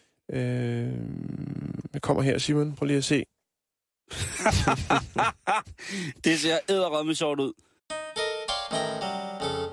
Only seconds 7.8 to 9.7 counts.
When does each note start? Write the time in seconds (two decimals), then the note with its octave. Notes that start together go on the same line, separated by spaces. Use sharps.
7.90 D#4
8.16 A4 A#4 D#5
8.48 C#5 D5 F5 G5 A5 C6
8.71 A1 D#3 E4 G5 A#5
9.01 F#3 G3
9.40 F2 C#3 A4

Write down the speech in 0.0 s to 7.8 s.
Øh, jeg kommer her, Simon. Prøv lige at se. Det ser æderrømme sjovt ud.